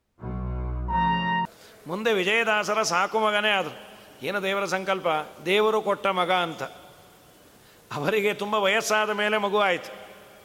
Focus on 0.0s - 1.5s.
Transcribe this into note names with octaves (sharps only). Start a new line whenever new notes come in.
B1 B2
C#3 F3 A3 A#5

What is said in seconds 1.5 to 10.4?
ಮುಂದೆ ವಿಜಯದಾಸರ ಸಾಕು ಮಗನೇ ಆದರು. ಏನು ದೇವರ ಸಂಕಲ್ಪ? ದೇವರು ಕೊಟ್ಟ ಮಗ ಅಂತ. ಅವರಿಗೆ ತುಂಬ ವಯಸ್ಸಾದ ಮೇಲೆ ಮಗು ಆಯಿತು.